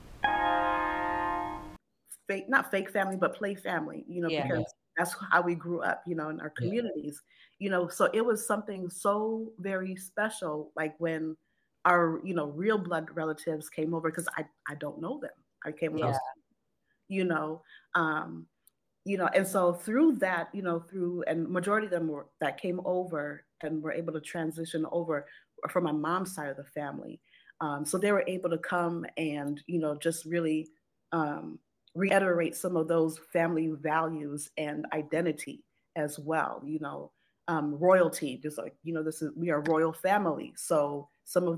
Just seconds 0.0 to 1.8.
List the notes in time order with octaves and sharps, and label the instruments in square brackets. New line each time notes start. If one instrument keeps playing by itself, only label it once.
[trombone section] F3 [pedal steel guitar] D#4 G#5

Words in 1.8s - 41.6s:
fake not fake family but play family you know yeah. because that's how we grew up you know in our communities yeah. you know so it was something so very special like when our you know real blood relatives came over because i i don't know them. I came yeah. you know um you know and so through that you know through and majority of them were that came over and were able to transition over from my mom's side of the family. Um, so they were able to come and you know just really um, reiterate some of those family values and identity as well you know um, royalty just like you know this is we are royal family so some of